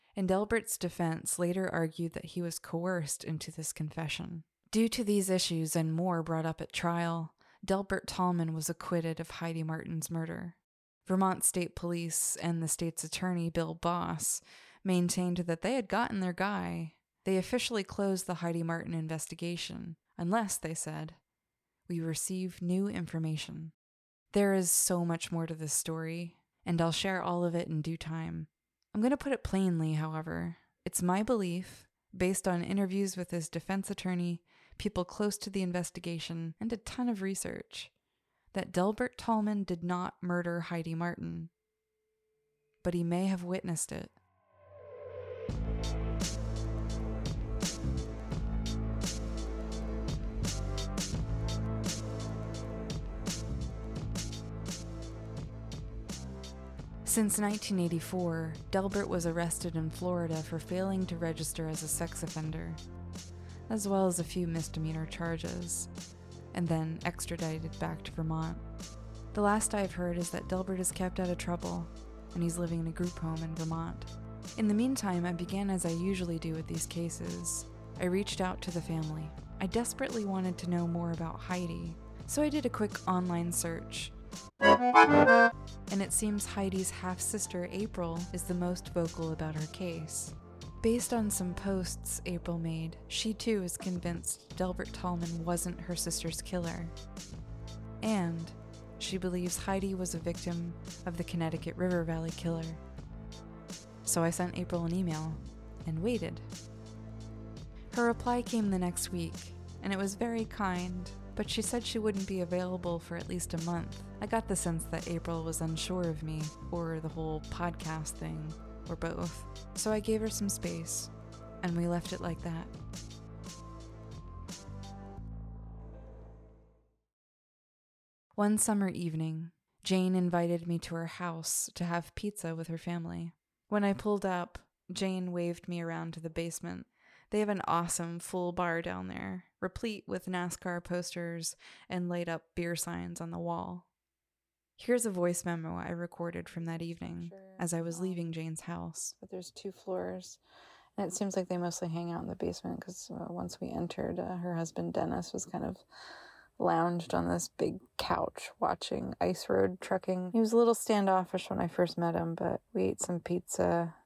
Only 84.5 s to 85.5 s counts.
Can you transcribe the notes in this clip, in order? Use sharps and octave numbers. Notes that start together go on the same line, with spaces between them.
F#2 F3 G#3 C#5 B5
B3
E4 A4 F#5 G#5 C6 D6
E2 G2 D#3 D4
A#3 C5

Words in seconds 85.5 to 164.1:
and it seems Heidi's half sister April is the most vocal about her case. Based on some posts April made, she too is convinced Delbert Tallman wasn't her sister's killer. And she believes Heidi was a victim of the Connecticut River Valley killer. So I sent April an email and waited. Her reply came the next week, and it was very kind, but she said she wouldn't be available for at least a month. I got the sense that April was unsure of me, or the whole podcast thing, or both. So I gave her some space, and we left it like that. One summer evening, Jane invited me to her house to have pizza with her family. When I pulled up, Jane waved me around to the basement. They have an awesome full bar down there, replete with NASCAR posters and laid up beer signs on the wall. Here's a voice memo I recorded from that evening Sure. as I was leaving Jane's house. But there's two floors. And it seems like they mostly hang out in the basement because uh, once we entered, uh, her husband Dennis was kind of lounged on this big couch watching ice road trucking. He was a little standoffish when I first met him, but we ate some pizza.